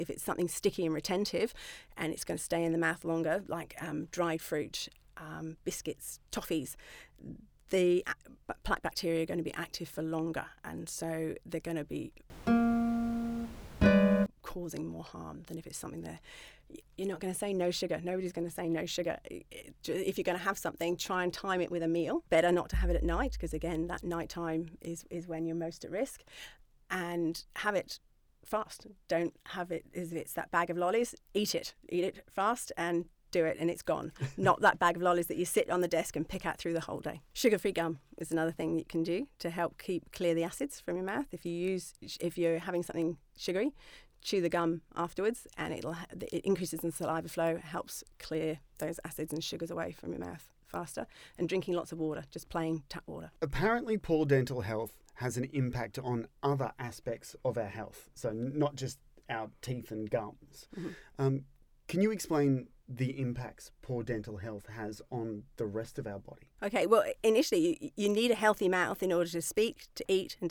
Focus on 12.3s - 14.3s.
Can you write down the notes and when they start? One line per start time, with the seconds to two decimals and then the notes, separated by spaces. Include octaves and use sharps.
12.47 A#3
13.81 G3 G#3 B4 D5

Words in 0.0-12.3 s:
If it's something sticky and retentive and it's going to stay in the mouth longer, like um, dried fruit, um, biscuits, toffees, the plaque bacteria are going to be active for longer and so they're going to be